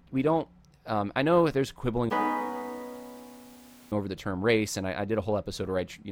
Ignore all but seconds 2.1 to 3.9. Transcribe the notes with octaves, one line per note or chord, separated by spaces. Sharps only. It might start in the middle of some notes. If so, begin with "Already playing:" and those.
B3 C#4 D#4 B4